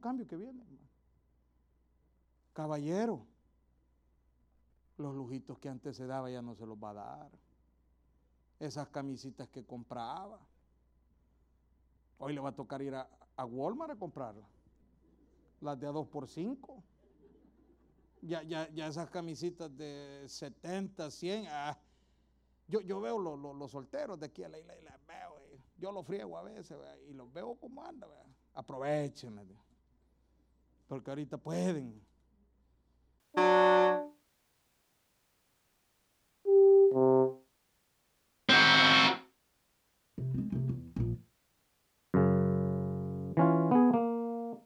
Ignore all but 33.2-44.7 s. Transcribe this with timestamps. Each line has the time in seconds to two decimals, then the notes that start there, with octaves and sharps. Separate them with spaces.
33.37 F#3 D4
36.47 G4
36.93 C3
38.49 C4 F#4
40.18 C3
40.34 G#3 C4
40.52 C3 A#3
40.69 E2
40.96 A#1 F3
42.14 F#2 C#3
43.37 E3 C#4 F4
43.71 B3 G#4
43.94 A#3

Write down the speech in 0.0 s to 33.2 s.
cambio que viene, hermano. Caballero, los lujitos que antes se daba ya no se los va a dar. Esas camisitas que compraba. Hoy le va a tocar ir a, Walmart a comprarlas. Las de a 2 por 5 ya, ya, ya esas camisitas de 70, 100, ah, yo, yo veo los solteros de aquí a la isla y las veo, yo los friego a veces y los veo como andan, aprovechen, porque ahorita pueden.